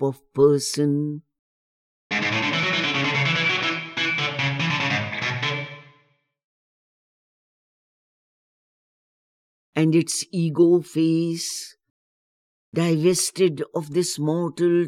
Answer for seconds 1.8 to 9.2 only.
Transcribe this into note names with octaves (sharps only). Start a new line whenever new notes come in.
G#2
G#2
A2
D3
E3
F#3
E3
D3
C#3
D3
C#3
E3
E3
F#3
E3
E3
D3
C#3
E3
D3
C#3
G#2
B2
D3